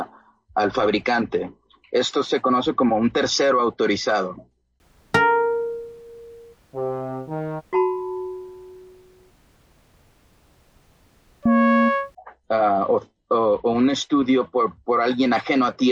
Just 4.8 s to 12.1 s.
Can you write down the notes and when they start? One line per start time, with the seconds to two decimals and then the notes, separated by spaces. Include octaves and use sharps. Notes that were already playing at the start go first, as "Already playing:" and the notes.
5.14 A#4
6.74 C3
7.27 D#3
7.73 F#4 A5 B5
11.45 A#3 C#5